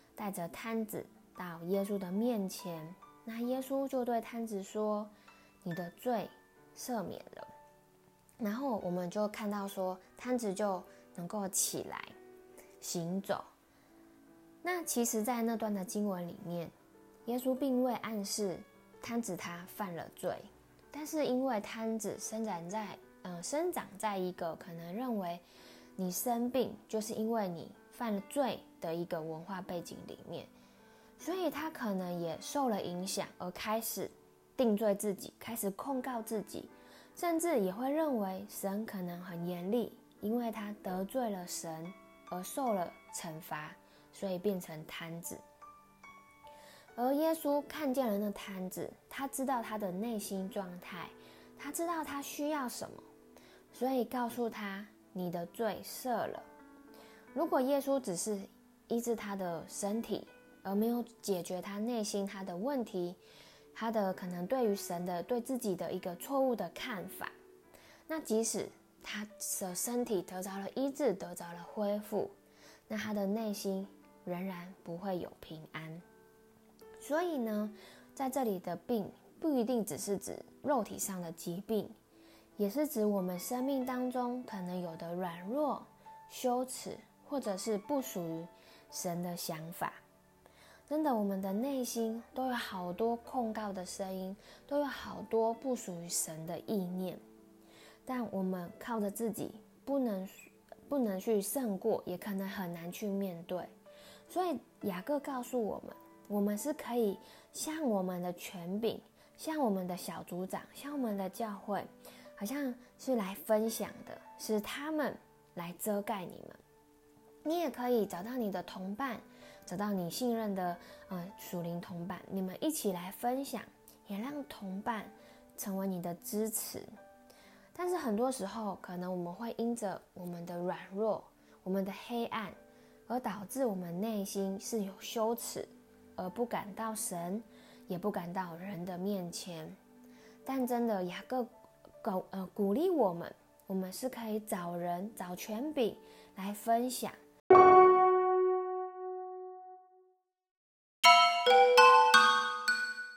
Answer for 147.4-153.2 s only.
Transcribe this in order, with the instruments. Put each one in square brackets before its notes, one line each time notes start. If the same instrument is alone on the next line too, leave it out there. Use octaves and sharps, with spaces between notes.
[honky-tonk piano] F#4 F#5 C#6
[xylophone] F5 B5 E6 C#7 F7 G7
B4 G5
A5 C6 F#6
C#6 D#6 F#6 G6
F#6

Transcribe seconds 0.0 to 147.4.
带着瘫子到耶稣的面前，那耶稣就对瘫子说：“你的罪赦免了。”然后我们就看到说，瘫子就能够起来行走。那其实，在那段的经文里面，耶稣并未暗示瘫子他犯了罪，但是因为瘫子生长在嗯、呃、生长在一个可能认为你生病就是因为你。犯了罪的一个文化背景里面，所以他可能也受了影响，而开始定罪自己，开始控告自己，甚至也会认为神可能很严厉，因为他得罪了神而受了惩罚，所以变成瘫子。而耶稣看见了那瘫子，他知道他的内心状态，他知道他需要什么，所以告诉他：“你的罪赦了。”如果耶稣只是医治他的身体，而没有解决他内心他的问题，他的可能对于神的对自己的一个错误的看法，那即使他的身体得着了医治，得着了恢复，那他的内心仍然不会有平安。所以呢，在这里的病不一定只是指肉体上的疾病，也是指我们生命当中可能有的软弱、羞耻，或者是不属于神的想法。真的，我们的内心都有好多控告的声音，都有好多不属于神的意念，但我们靠着自己不能不能去胜过，也可能很难去面对。所以雅各告诉我们。我们是可以向我们的权柄，向我们的小组长，向我们的教会，好像是来分享的，是他们来遮盖你们。你也可以找到你的同伴，找到你信任的呃属灵同伴，你们一起来分享，也让同伴成为你的支持。但是很多时候，可能我们会因着我们的软弱，我们的黑暗，而导致我们内心是有羞耻。而不敢到神，也不敢到人的面前。但真的，雅各鼓呃鼓励我们，我们是可以找人找权柄来分享，